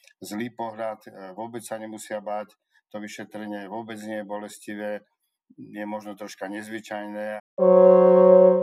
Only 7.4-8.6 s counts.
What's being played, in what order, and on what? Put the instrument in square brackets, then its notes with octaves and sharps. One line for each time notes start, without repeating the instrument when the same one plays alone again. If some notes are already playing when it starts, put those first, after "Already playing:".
[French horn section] F#3 C5 C#5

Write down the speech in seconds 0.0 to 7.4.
zlý pohľad. E, vôbec sa nemusia báť to vyšetrenie vôbec nie je bolestivé, je možno troška nezvyčajné,